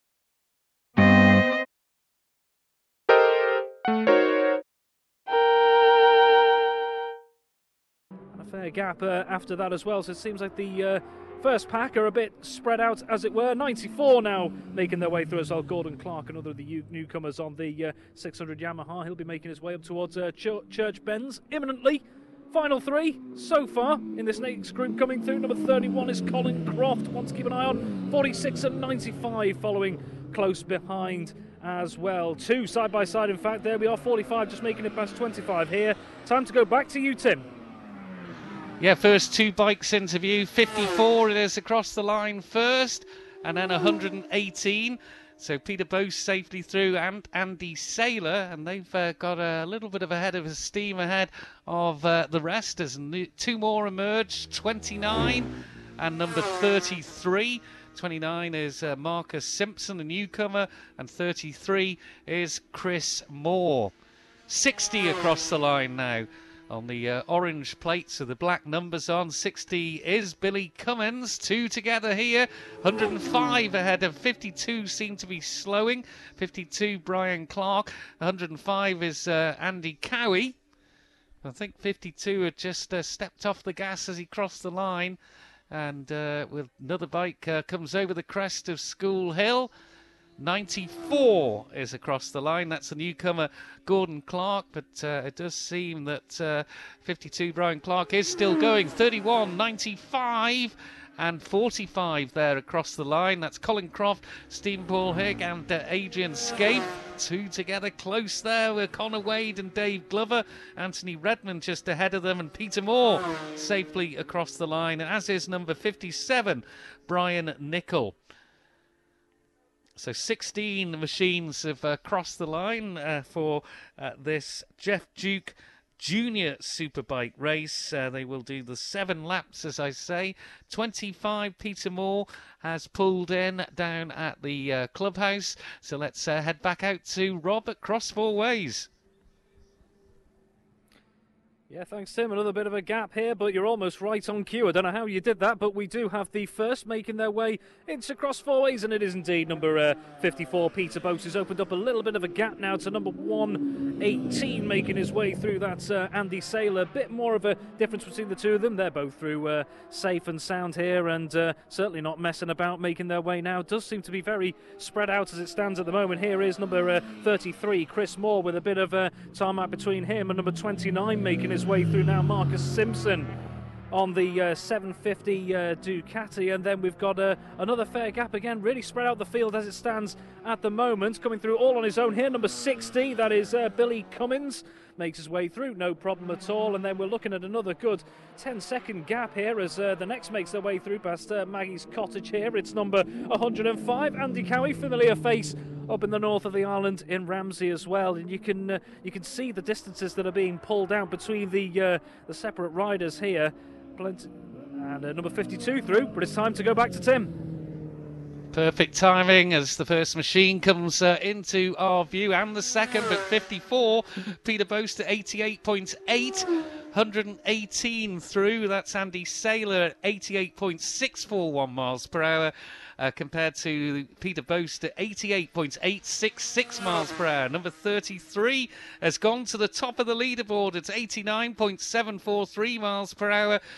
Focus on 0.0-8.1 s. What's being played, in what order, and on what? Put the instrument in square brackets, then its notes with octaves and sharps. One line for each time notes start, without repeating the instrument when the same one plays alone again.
[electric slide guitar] G2 [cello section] B3 C4 C5 [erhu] D#5
[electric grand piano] G4 A4 A#4 C5 D#5 G5
A3 F#5
D#4 F#4 A#4 C5 C#5
[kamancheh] A#4 G5